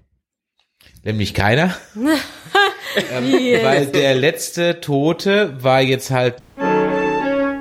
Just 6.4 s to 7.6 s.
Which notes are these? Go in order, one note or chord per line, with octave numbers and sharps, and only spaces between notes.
D#3 F#3 C#4 A4 A5
A4 A5
C#4 C#5